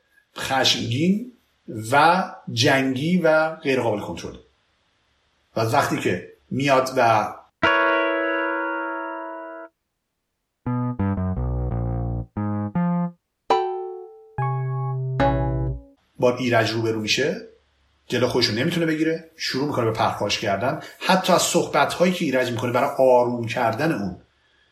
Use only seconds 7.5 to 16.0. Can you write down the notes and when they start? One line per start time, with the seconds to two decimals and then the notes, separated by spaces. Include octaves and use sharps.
7.63 E4 A#4 B4 C#5
10.66 B2
10.99 G2
11.17 F#2
11.37 B1
11.71 A#1
12.37 G#2
12.75 F3
13.50 F#4 A4 G5 B5
14.38 C3 G#5 C#6
15.20 A#1 E3 C#4